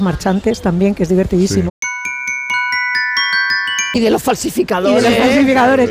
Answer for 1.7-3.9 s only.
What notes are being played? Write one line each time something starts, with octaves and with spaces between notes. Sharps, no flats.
B5 F#6 C#7
D7
C#7
B5 F#6 C#7
B6
A6
C#6 G6 B6
G6
A6
F#7
D7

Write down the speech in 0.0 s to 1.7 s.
marchantes también, que es divertidísimo.